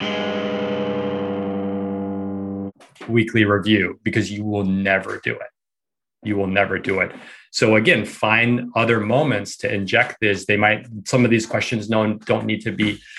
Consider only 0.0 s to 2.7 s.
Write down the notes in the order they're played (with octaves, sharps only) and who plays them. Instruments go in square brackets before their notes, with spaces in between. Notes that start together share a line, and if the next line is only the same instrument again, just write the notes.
[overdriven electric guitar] G2 G#3